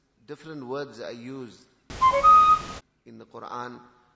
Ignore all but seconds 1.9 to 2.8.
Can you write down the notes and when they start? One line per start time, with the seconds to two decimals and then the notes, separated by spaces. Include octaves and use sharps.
2.01 C6
2.12 C#5
2.23 D#6